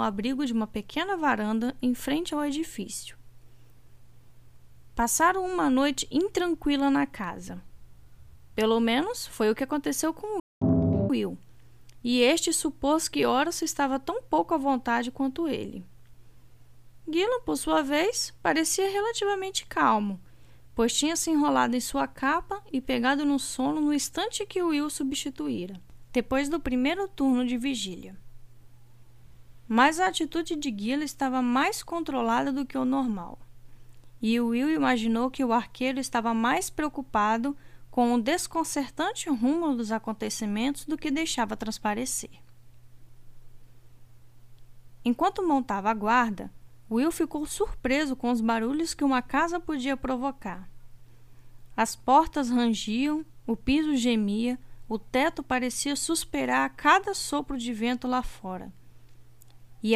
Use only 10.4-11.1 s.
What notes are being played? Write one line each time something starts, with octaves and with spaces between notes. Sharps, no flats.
F1 E2 A2 C3
G2
G2
A2 G3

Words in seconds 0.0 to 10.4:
abrigo de uma pequena varanda em frente ao edifício. Passaram uma noite intranquila na casa. Pelo menos foi o que aconteceu com